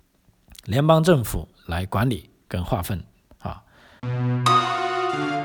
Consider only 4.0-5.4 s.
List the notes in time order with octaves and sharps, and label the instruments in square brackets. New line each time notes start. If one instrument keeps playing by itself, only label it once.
[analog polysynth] B2
[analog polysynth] F4 F#4 F#5 [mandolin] D#6
[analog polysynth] D3 F5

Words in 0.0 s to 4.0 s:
联邦政府来管理跟划分啊。